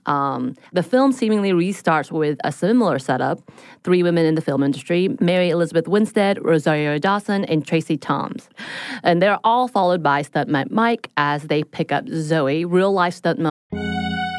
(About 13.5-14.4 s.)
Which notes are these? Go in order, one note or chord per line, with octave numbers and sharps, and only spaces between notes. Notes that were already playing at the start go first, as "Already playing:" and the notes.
F2 G#3 F#5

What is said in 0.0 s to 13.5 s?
Um, the film seemingly restarts with a similar setup three women in the film industry Mary Elizabeth Winstead, Rosario Dawson, and Tracie Thoms. And they're all followed by stuntman Mike as they pick up Zoe, real life stunt